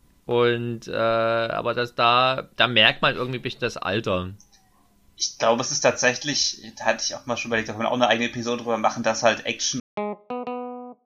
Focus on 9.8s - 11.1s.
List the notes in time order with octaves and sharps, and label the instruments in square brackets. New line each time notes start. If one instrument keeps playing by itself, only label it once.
[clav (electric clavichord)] G#3
B3
B3